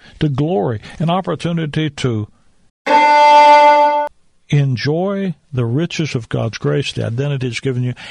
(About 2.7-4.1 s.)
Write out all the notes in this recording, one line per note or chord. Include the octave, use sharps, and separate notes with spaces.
D4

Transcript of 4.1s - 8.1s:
enjoy the riches of God's grace, the identity He's given you,